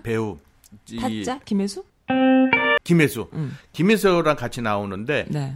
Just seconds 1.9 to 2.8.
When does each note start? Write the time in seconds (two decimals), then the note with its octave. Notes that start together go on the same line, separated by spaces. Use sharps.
2.10 C4
2.53 A#4 D5